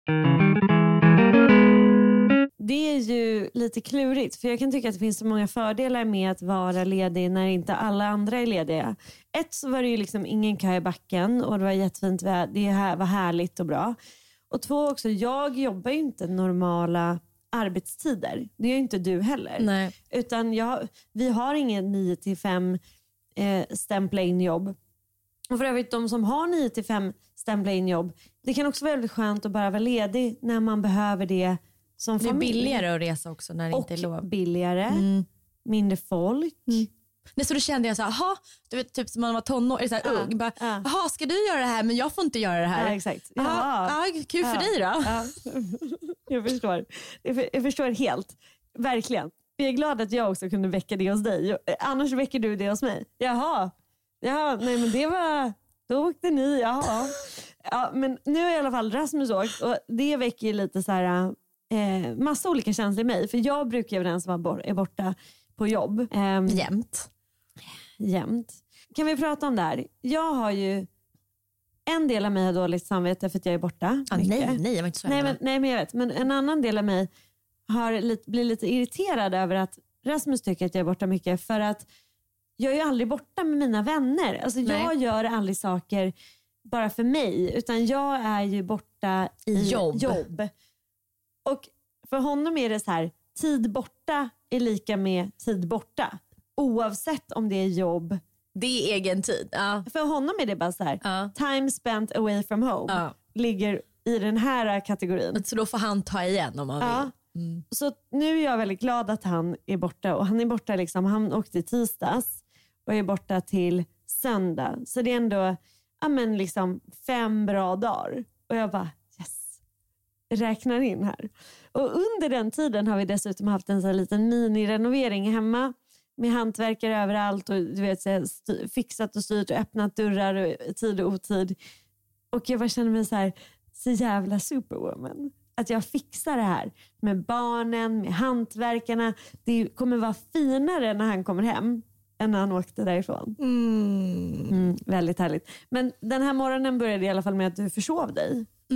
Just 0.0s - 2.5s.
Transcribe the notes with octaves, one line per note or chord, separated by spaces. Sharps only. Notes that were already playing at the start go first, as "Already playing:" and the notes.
D#3
C#3 E3
D#3 G3
G#3
G3
E3 G#3
E3 G#3
G3 A#3
A#3 C#4
G#3 B3
C#4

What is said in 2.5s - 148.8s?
Det är ju lite klurigt, för jag kan tycka att det finns så många fördelar med att vara ledig när inte alla andra är lediga. Ett så var det ju liksom ingen kö i backen och det var jättefint väder, det här var härligt och bra. Och två också, jag jobbar ju inte normala arbetstider. Det gör ju inte du heller. Nej. Utan jag, vi har ingen 9 till 5 eh, stämpla in jobb. Och för övrigt, de som har 9 till 5 stämpla in jobb, det kan också vara väldigt skönt att bara vara ledig när man behöver det som Det är familj. billigare att resa också när det Och inte är lov. Mm. billigare, mindre folk. Nej, så då kände jag så här, aha, du vet typ som man var tonåring, så här, Ja, ung. Bara, ja. Jaha, ska du göra det här men jag får inte göra det här? Ja, exakt. Jaha, ja, kul för Ja. dig då. Ja. Jag förstår. Jag för- jag förstår helt. Verkligen. Jag är glad att jag också kunde väcka det hos dig. Annars väcker du det hos mig. Jaha, Jaha nej men det var... Då åkte ni, jaha. Ja, men nu har i alla fall Rasmus åkt och det väcker ju lite så här, eh, massa olika känslor i mig. För jag brukar ju vara den som är borta på jobb. Ehm, Jämt. jämt. Kan vi prata om det här? Jag har ju, en del av mig har dåligt samvete för att jag är borta. Ah, nej, nej, jag var inte så nej, men, nej men jag vet, men en annan del av mig har blir lite irriterad över att Rasmus tycker att jag är borta mycket för att jag är ju aldrig borta med mina vänner. Alltså, jag gör aldrig saker bara för mig, utan jag är ju borta i Jobb. jobb. Och för honom är det så här, tid borta är lika med tid borta. Oavsett om det är jobb. Det är egen tid. Ja. För honom är det bara så här, Ja. time spent away from home Ja. ligger i den här kategorin. Så då får han ta igen om han Ja. Mm. Så nu är jag väldigt glad att han är borta. Och Han är borta, liksom, han åkte i tisdags och är borta till söndag. Så det är ändå ja, men liksom fem bra dagar. Och jag bara yes, räknar in här. Och under den tiden har vi dessutom haft en så här liten minirenovering hemma med hantverkare överallt och du vet, så här, fixat och styrt och öppnat dörrar och, i tid och otid. Och jag bara känner mig så här, så jävla superwoman. Att jag fixar det här med barnen, med hantverkarna. Det kommer vara finare när han kommer hem än när han åkte därifrån. Mm, väldigt härligt. Men den här morgonen började i alla fall med att du försov dig.